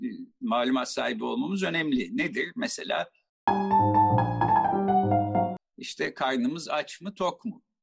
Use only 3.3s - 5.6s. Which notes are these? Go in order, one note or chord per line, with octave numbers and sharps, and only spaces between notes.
G3 G#5
A5
G#2
A5
A#1
G#5
E3 G#5
A5
G#5
G5
G3
F#5
G#2
F5
F#3 F5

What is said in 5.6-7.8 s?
işte karnımız aç mı, tok mu?